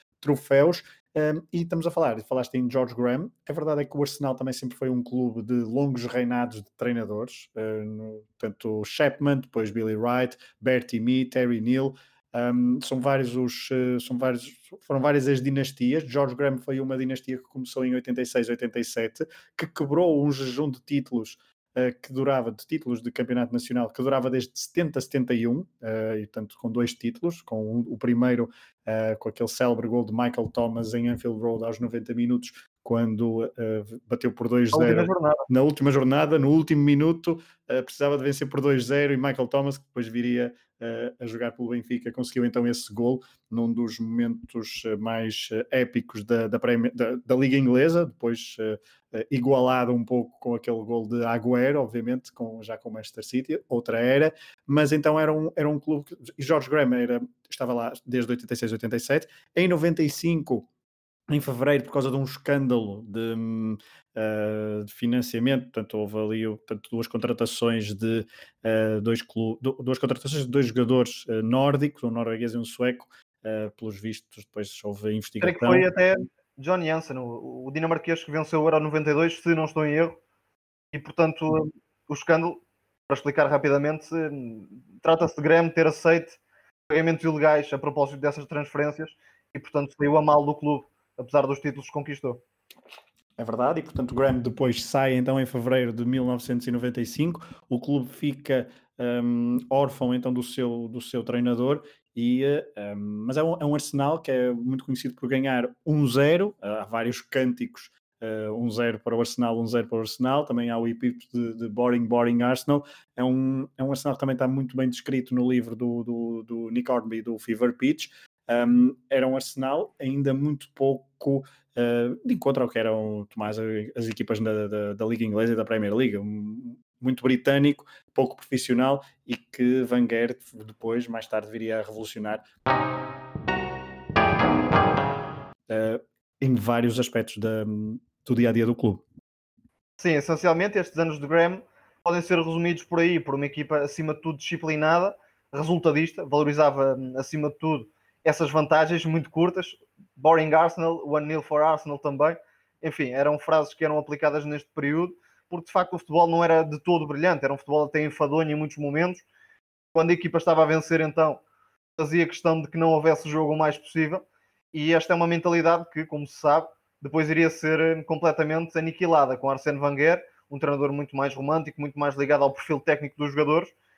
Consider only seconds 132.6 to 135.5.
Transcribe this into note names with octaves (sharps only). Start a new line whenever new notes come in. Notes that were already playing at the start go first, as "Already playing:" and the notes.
C3 C#4 D#4
C2 F#4 A#5
F2 A2 G4 G#4 C#5 D5
B1 E2 G#2 F#3 A#3 G#4
F#2 C3 D#3 G3 G#4
C#3